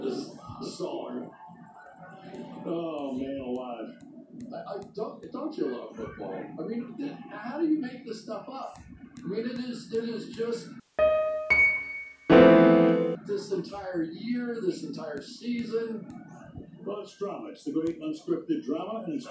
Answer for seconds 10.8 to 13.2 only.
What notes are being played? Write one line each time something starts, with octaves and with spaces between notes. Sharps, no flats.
D#5
C#7
E3 F3 A3 B3 C4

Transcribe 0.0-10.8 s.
this song. Oh man, alive. I, I don't don't you love football? I mean, how do you make this stuff up? I mean, it is it is just